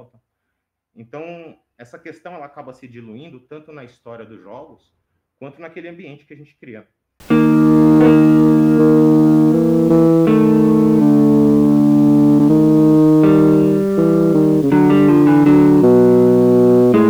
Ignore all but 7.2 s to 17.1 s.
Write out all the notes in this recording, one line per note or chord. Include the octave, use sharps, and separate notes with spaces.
D#3 A#3
B3
A#3
D#3
E3
E3
D#3 A3
D3
D3
D#3
G3
E3
D#3
C#3
D3 F#3
G3
F3
E3
D3 F#3
B2
A2 G#3